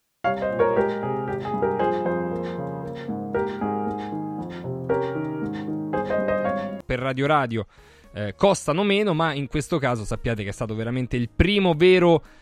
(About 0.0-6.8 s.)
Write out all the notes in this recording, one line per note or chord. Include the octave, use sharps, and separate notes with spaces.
C2 C#5 F5
C5 D#5
A#2
A#4 C#5
G#3 G4 A#4
C3 G#4
G#1 G4
G#4
G2
G4 A#4
F3 G#4 C5
F2 G#4 C5
A#3
C#3
A#3
G#2
A#3 G4 A#4
G#2 G#4
G#2
D#3
F2
C3
C#4 G4 A#4
D#3
G#2
D#3
G1 G#4 C5
C5 D#5
G2
C5 D#5
G#1 C#5 F5